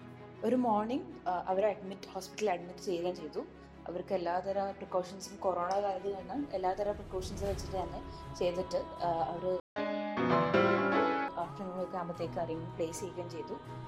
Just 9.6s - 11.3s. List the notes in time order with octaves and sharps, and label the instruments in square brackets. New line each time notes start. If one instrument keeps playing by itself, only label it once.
[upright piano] G#3 D4 G#5
F#2 B2 F3
D2 E3 D5 C6 E6
A2 G3 E4 F4 C5 F6
G3 C#4 D4
C#4 E4 G#4 A4 B4